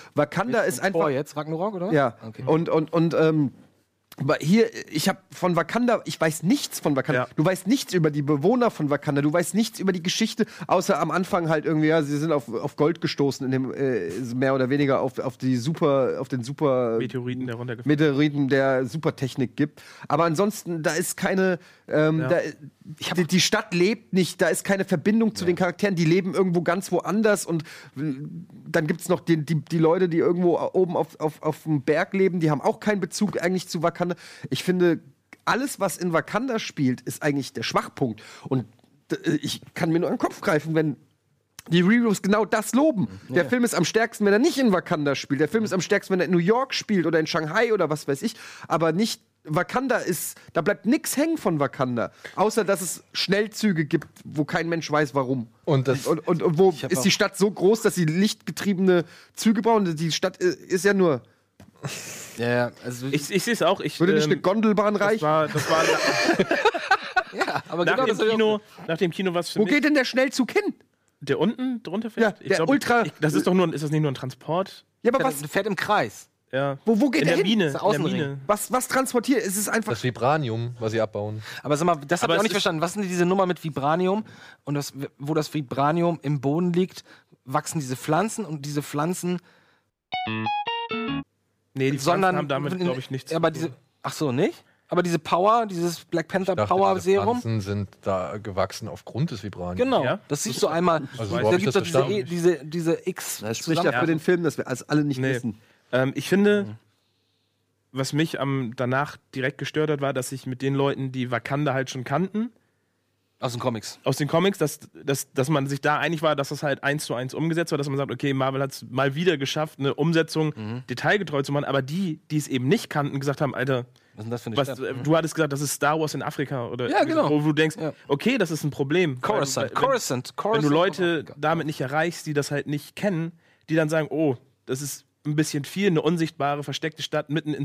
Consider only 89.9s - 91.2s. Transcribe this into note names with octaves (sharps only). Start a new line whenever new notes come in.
F#5
A2
G#5
A#4 A#5
A#3 A4
D#2 C#4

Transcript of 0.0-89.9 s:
Wakanda ist einfach. Vor jetzt, Ragnarok, oder? Ja. Okay. Und, und, und, ähm, aber hier, ich habe von Wakanda, ich weiß nichts von Wakanda. Ja. Du weißt nichts über die Bewohner von Wakanda. Du weißt nichts über die Geschichte, außer am Anfang halt irgendwie, ja, sie sind auf, auf Gold gestoßen, in dem, äh, mehr oder weniger auf, auf die super, auf den super Meteoriten, der runtergefallen Meteoriten der Supertechnik gibt. Aber ansonsten, da ist keine, ähm, Ja. da, die, die Stadt lebt nicht, da ist keine Verbindung zu den Charakteren, die leben irgendwo ganz woanders und dann gibt's noch die, die, die Leute, die irgendwo oben auf, auf, auf dem Berg leben, die haben auch keinen Bezug eigentlich zu Wakanda. Ich finde, alles, was in Wakanda spielt, ist eigentlich der Schwachpunkt. Und äh, ich kann mir nur an den Kopf greifen, wenn die Reviews genau das loben. Der Film ist am stärksten, wenn er nicht in Wakanda spielt. Der Film ist am stärksten, wenn er in New York spielt oder in Shanghai oder was weiß ich. Aber nicht Wakanda ist, da bleibt nix hängen von Wakanda. Außer, dass es Schnellzüge gibt, wo kein Mensch weiß, warum. Und das- und, und, und wo ist die Stadt so groß, dass sie lichtgetriebene Züge brauchen? Die Stadt äh, ist ja nur, Ja, ja, also Ich, ich sehe es auch. Ich, würde nicht ähm, eine Gondelbahn das reichen? war, das war ja, aber nach, genau dem das Kino, nach dem Kino was für Wo mich. geht denn der Schnellzug hin? Der unten drunter fährt? Ja, der Ultra- Ich, das ist doch nur, ist das nicht nur ein Transport? Ja, aber Fährt, was, fährt im Kreis. Ja. Wo- wo geht in der der hin? Mine? Ist In der. Mine. was, was transportiert? Es ist einfach. Das Vibranium, was sie abbauen. Aber sag mal, das habe ich auch nicht ist- verstanden. Was sind denn diese Nummer mit Vibranium? Und das, wo das Vibranium im Boden liegt, wachsen diese Pflanzen und diese Pflanzen,